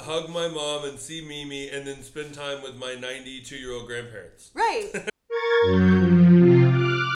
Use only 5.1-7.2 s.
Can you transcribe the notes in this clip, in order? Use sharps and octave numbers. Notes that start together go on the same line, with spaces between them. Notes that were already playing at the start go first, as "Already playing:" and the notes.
A#4 C#6 G#6 A6
F#2 F#3 G6
F3
C3 F4
D6 F6 F#6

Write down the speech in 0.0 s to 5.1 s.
hug my mom, and see Mimi, and then spend time with my 92 year old grandparents. right.